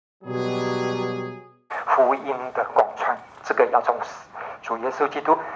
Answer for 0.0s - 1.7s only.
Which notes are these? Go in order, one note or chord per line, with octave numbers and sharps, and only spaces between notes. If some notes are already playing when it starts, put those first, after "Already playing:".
B2 F#3 G3 G#4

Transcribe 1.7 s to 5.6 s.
福音的广传。这个要从，主耶稣基督